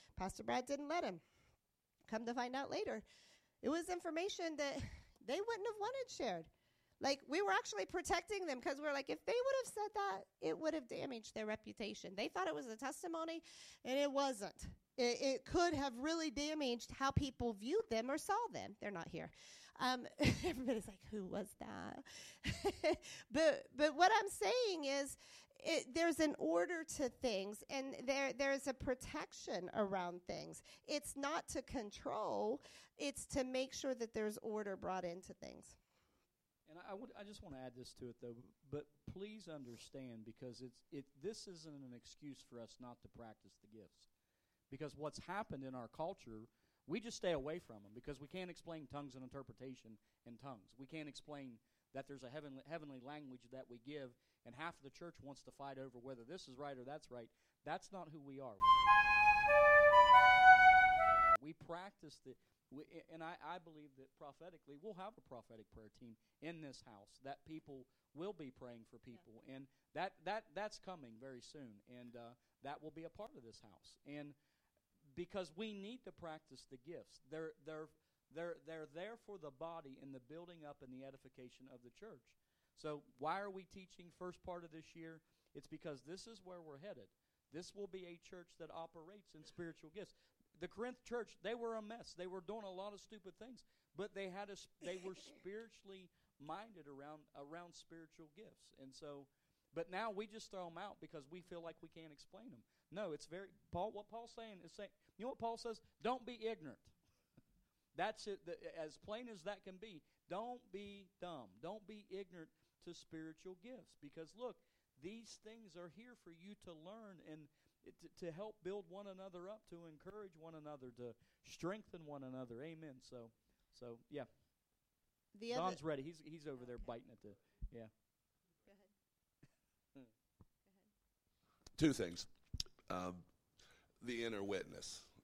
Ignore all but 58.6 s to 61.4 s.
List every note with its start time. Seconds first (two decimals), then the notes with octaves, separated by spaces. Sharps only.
58.61 C6
58.86 G#5
59.47 D5
59.92 B5
60.13 F#5
60.98 E5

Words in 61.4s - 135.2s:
We practice the. We, and I, I believe that prophetically, we'll have a prophetic prayer team in this house that people will be praying for people, yeah. and that that that's coming very soon, and uh, that will be a part of this house. And because we need to practice the gifts. They're, they're, they're, they're there for the body in the building up and the edification of the church. So, why are we teaching first part of this year? It's because this is where we're headed. This will be a church that operates in spiritual gifts. The Corinth church, they were a mess. They were doing a lot of stupid things, but they had a, they were spiritually minded around around spiritual gifts. And so, but now we just throw them out because we feel like we can't explain them. No, it's very Paul. What Paul's saying is saying, you know what Paul says? Don't be ignorant. That's it. The, as plain as that can be. Don't be dumb. Don't be ignorant to spiritual gifts. Because look, these things are here for you to learn and to, to help build one another up, to encourage one another, to strengthen one another. Amen. So, so yeah. The Don's ready. He's he's over okay. there biting at the yeah. Go ahead. Go ahead. Two things. Um, the inner witness,